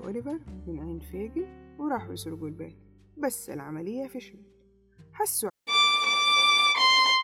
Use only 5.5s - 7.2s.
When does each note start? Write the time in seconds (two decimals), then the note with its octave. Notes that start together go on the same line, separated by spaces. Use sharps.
5.69 D6
6.06 D6
6.77 C6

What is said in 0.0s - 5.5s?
أوليفر من عند فيجن وراحوا يسرقوا البيت. بس العملية فشلت. حسوا